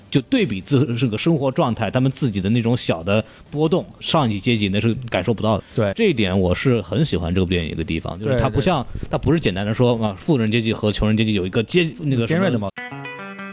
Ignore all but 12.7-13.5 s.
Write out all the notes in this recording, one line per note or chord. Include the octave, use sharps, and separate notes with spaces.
B3
C#3
B4
G3
G3